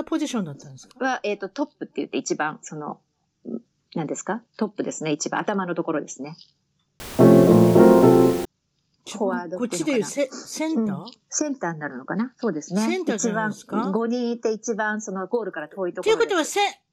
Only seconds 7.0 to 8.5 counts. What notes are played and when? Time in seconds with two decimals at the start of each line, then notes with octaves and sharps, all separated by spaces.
7.19 C3 F3 A3 C#4
7.47 A#2 F3 A3
7.75 F#3 A3 C4 F4 A#4
8.02 C3 F#3 C4 F4 A4